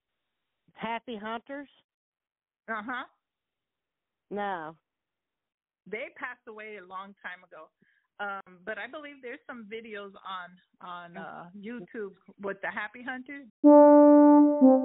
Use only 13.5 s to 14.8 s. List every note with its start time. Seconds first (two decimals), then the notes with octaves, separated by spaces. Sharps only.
13.64 D4
14.61 C4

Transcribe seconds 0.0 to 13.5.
Happy Hunters? Uh huh. No. They passed away a long time ago. Um, but I believe there's some videos on on uh, YouTube with the Happy Hunters.